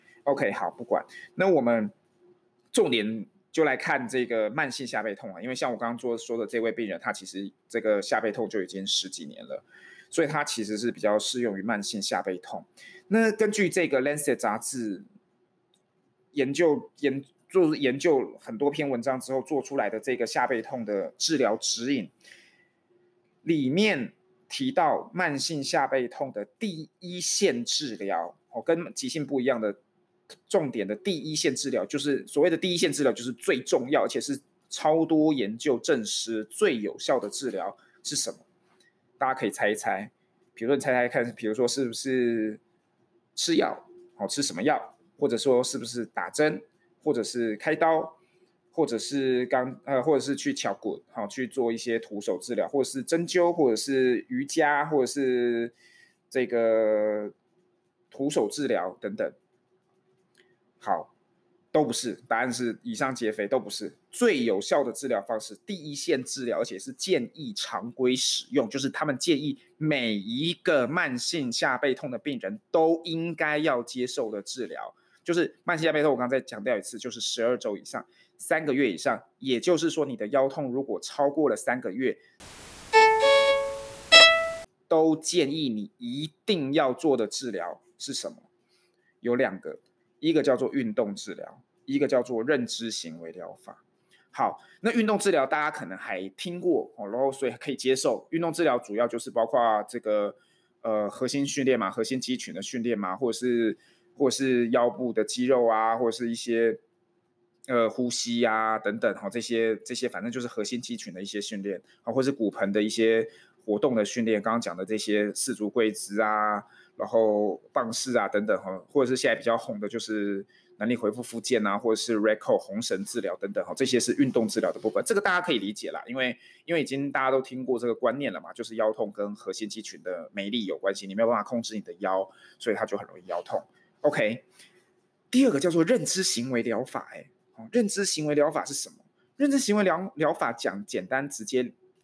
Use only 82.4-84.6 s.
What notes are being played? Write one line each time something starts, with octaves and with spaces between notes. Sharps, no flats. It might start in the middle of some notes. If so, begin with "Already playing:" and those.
A4
C#5
E5